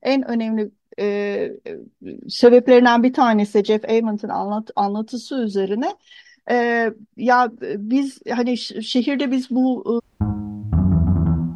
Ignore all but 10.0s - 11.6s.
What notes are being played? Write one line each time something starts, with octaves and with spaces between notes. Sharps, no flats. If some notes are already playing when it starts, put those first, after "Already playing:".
G#2
E2
F#2
E2
F#2
E2
E2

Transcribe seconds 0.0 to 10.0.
en önemli e, sebeplerinden bir tanesi Jeff Amen'ın anlat, anlatısı üzerine. E, ya biz hani şehirde biz bu